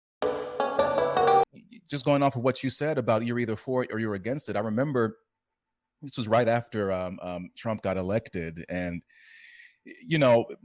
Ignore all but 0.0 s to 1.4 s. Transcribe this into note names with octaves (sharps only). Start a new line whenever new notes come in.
D3 B4
C#4
D4 C#5
E4 B4
F#4 A#4
G4